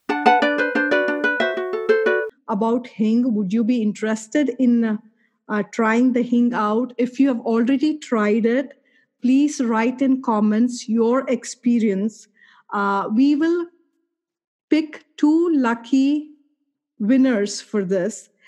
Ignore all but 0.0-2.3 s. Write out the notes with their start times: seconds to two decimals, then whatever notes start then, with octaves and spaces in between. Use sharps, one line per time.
0.09 D4 F#5 A5
0.26 B4 F#5 A5
0.42 D4 B4 D5
0.58 B4 C5
0.75 D4 C5
0.91 F#4 B4 D5
1.08 D4
1.24 B4
1.40 F#4 C5 E5
1.57 F#4
1.73 A4
1.89 A4 C5
2.06 F#4 B4 D5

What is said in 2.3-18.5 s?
about hing. Would you be interested in uh, uh, trying the hing out? If you have already tried it, please write in comments your experience. Uh, we will pick two lucky winners for this.